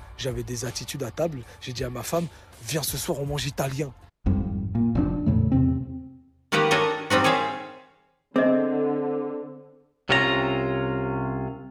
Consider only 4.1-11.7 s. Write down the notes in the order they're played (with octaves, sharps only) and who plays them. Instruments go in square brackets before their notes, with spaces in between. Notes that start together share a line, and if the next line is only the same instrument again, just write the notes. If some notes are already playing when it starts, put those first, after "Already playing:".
[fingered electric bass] G#1 F2 G3
A#2
F1 F2 D4
E2 A2 C#3 A3
E2 C3 C4
[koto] D#3 A#3 F#4 G4 B4 A#5
D4 A4 A#4 C#5 D#5
G3 C4 D#4 F#4
G#4 C5 C#5 E5 F5
[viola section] D3 [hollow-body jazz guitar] C4 [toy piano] G#4 D#5
[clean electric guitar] C2 C3 C#4 F4 B4 A#5